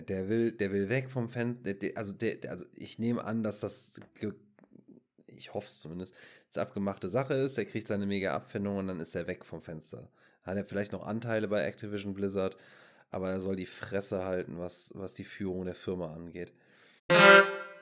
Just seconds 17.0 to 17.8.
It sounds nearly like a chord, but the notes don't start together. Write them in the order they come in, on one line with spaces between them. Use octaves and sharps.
F3 G#3 G3